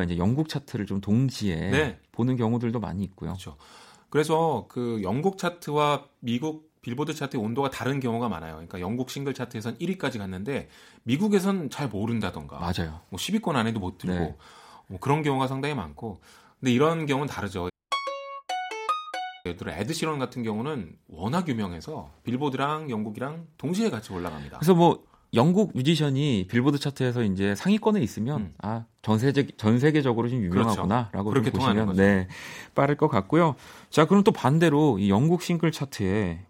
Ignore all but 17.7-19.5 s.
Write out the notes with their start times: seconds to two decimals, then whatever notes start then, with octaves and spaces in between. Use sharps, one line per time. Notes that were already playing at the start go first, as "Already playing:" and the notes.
17.92 C#6
18.07 C#5
18.49 F#5
18.71 A4
18.89 D#6
19.14 F#5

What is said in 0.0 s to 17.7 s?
이제 영국 차트를 좀 동시에 네. 보는 경우들도 많이 있고요. 그렇죠. 그래서 그 영국 차트와 미국 빌보드 차트의 온도가 다른 경우가 많아요. 그러니까 영국 싱글 차트에선 1위까지 갔는데 미국에선 잘 모른다던가. 맞아요. 뭐 10위권 안에도 못 들고 네. 뭐 그런 경우가 상당히 많고. 근데 이런 경우는 다르죠.